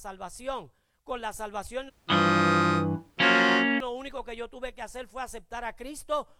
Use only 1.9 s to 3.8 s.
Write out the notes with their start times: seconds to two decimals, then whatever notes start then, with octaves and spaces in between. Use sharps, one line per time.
2.10 G2 E3 F3 D#6
3.20 F3 F#3 A#3 C#4 F4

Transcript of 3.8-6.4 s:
lo único que yo tuve que hacer fue aceptar a Cristo